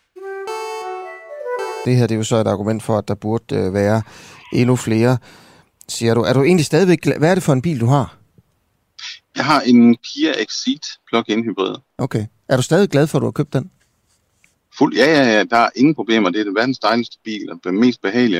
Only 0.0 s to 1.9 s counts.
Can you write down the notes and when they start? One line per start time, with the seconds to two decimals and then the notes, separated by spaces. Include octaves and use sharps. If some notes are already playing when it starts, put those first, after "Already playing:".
0.14 F#4
0.20 G4
0.47 F#4 A4
1.03 E5
1.30 D5
1.39 C#5
1.44 B4
1.58 G4 A4
1.67 F#4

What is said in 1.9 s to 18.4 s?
det her det er jo så et argument for, at der burde uh, være endnu flere, siger du. Er du egentlig stadigvæk Hvad er det for en bil, du har? Jeg har en Kia Exceed plug-in hybrid. Okay. Er du stadig glad for, at du har købt den? Fuld, ja, ja, ja. Der er ingen problemer. Det er den verdens dejligste bil, og den mest behagelige